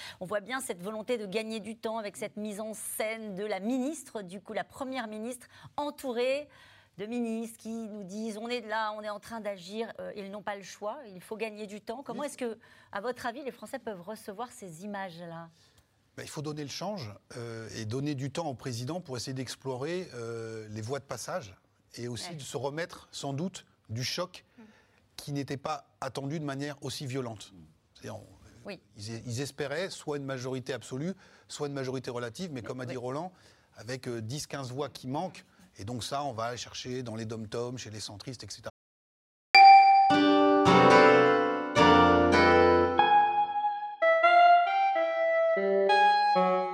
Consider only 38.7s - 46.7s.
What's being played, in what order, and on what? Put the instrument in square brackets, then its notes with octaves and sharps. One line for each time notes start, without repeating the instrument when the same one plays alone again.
[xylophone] G5
[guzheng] D4 G4
C3 F#3 G3 B3 A4
A4 B4 C5 F5 G5
F2 A#3 D4 D5 F#5
A4 B4 D#5 G5 G#5
[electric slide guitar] G#5
[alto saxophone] E5
F5
G5
E5
G3
G#5
F#3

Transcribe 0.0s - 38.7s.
on voit bien cette volonté de gagner du temps avec cette mise en scène de la ministre, du coup la première ministre entourée de ministres qui nous disent on est là, on est en train d'agir, ils n'ont pas le choix, il faut gagner du temps. Comment est-ce que, à votre avis, les Français peuvent recevoir ces images-là? Bah, il faut donner le change euh, et donner du temps au président pour essayer d'explorer euh, les voies de passage et aussi de se remettre sans doute du choc qui n'était pas attendu de manière aussi violente. oui. ils, espéraient soit une majorité absolue, soit une majorité relative, mais comme a dit Roland, avec 10-15 euh, voix qui manquent, et donc ça, on va aller chercher dans les dom-toms, chez les centristes, etc.